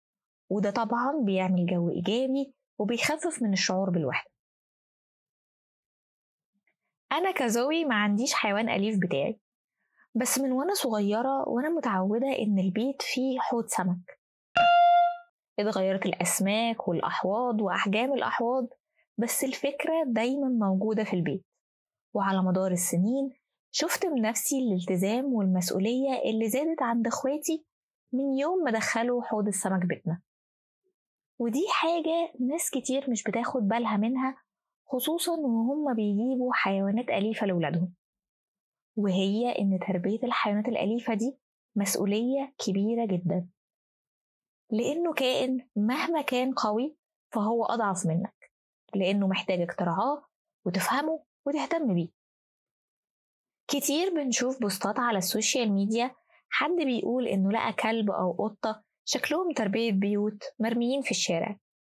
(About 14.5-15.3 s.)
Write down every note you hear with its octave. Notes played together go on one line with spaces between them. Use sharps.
F5